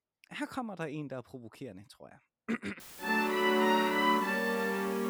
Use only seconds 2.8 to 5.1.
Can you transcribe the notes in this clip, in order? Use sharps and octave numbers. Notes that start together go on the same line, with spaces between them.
F#3 A3 D4 A5
B5
A#5
B5
G3 A#3 C#4 A5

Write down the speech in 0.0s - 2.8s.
her kommer der en, der er provokerende, tror jeg.